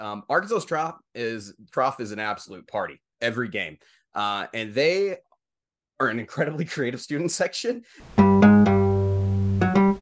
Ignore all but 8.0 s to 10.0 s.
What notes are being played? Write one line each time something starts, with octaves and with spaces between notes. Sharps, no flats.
G2 G3
G#2 G#3
G2 G3
F#3
G3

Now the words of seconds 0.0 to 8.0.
Um, Arkansas's trough is trough is an absolute party every game, uh, and they are an incredibly creative student section.